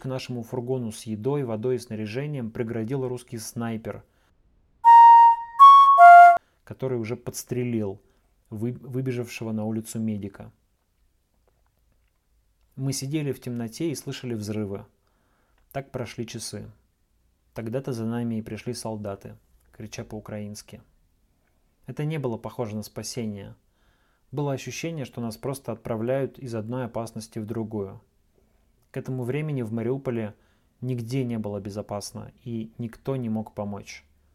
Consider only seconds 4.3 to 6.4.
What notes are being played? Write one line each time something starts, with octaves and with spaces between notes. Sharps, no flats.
A#5
C#6
F5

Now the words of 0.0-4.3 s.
к нашему фургону с едой, водой и снаряжением преградил русский снайпер,